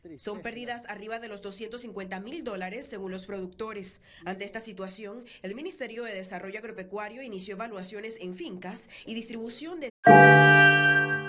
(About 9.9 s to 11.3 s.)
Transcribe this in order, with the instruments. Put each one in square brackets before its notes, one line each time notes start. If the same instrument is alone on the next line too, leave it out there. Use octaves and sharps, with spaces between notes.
[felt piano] D3 A3 B4 [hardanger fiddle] G4 [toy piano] F5 G#5 [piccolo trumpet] G6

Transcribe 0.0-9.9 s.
Son pérdidas arriba de los 250 mil dólares según los productores. Ante esta situación, el Ministerio de Desarrollo Agropecuario inició evaluaciones en fincas y distribución de